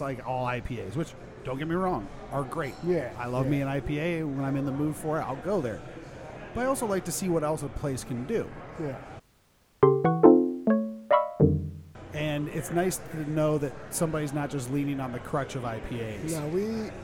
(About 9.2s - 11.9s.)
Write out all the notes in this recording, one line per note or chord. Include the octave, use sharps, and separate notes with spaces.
C#3 G4 A4 C6
E3 F#5 C#6
C4 D#4 F4 A4
A3 C#5
D5 D#5 F5 B5 C#6 E6
F2 D3 D#3 G3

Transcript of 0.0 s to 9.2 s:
like all IPAs which don't get me wrong are great Yeah, I love yeah. me an IPA when I'm in the mood for it I'll go there but I also like to see what else a place can do Yeah.